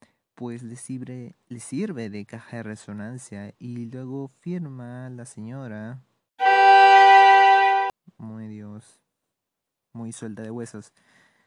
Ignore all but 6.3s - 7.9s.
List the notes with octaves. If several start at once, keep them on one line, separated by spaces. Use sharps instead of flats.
G4 B4